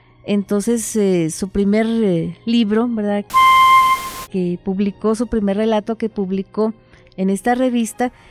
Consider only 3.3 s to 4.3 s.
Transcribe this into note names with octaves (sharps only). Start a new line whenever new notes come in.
C6